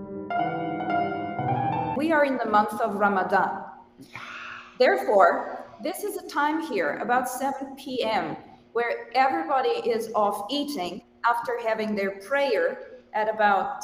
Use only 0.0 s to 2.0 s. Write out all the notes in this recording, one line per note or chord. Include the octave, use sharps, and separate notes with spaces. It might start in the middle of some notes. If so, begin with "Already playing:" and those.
Already playing: G3
G#2
F5
E3 F#5
G#2
F#5
G3 F5
G#2
B2 F#5
G5
G#5
E2
A5